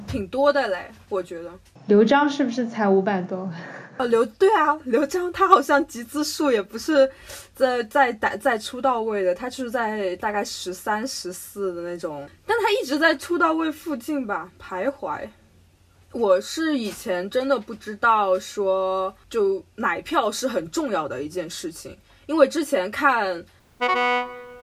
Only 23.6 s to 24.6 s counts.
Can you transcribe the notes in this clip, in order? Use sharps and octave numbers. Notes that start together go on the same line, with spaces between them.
B3
F#4
B3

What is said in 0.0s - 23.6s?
挺多的嘞，我觉得。刘璋是不是才五百多？啊，刘对啊，刘璋他好像集资数也不是在在在在出道位的，他就是在大概十三十四的那种，但他一直在出道位附近吧徘徊。我是以前真的不知道说就奶票是很重要的一件事情，因为之前看